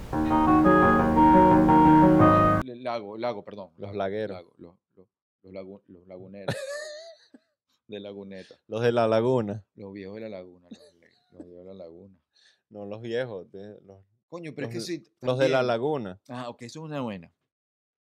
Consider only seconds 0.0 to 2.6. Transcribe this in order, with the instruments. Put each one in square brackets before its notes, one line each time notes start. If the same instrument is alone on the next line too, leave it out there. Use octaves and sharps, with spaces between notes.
[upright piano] D#2
[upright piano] D#2 [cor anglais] D#4
[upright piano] D#3 [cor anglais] F#4
[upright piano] F#3 [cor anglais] G#4
[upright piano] D#2
D#2
[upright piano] D#3 [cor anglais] A#4
[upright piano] F#3
D#2
[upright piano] D#2 [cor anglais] A#4
[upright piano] D#3
F#3
[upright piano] G#1 [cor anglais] D#5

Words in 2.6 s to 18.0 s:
le- Lago, lago, perdón. Los lago, lagueros. lago, los, los, los, lagu- los laguneros. de laguneta. Los de la laguna. Los viejos de la laguna. Los, viejos de la laguna. No los viejos. de- los, Coño, pero es que de- sí. los de la laguna. Ah, ok, eso es una buena.